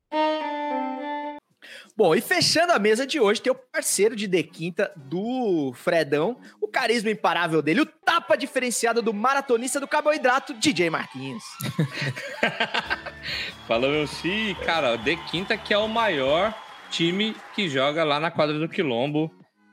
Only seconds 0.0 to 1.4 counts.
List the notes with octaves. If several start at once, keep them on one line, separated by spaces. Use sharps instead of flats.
D#4
D4
C4
D4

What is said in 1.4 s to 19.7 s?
Bom, e fechando a mesa de hoje, tem o parceiro de De Quinta do Fredão, o carisma imparável dele, o tapa diferenciado do maratonista do carboidrato, DJ Marquinhos. Falou, meu sim, cara, o De Quinta que é o maior time que joga lá na quadra do Quilombo.